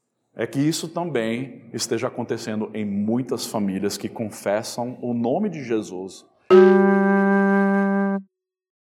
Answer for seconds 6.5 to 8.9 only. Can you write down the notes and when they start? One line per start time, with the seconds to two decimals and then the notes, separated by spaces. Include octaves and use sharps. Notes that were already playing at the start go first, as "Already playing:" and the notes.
6.51 G3 F#4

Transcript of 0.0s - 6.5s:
é que isso também esteja acontecendo em muitas famílias que confessam o nome de Jesus,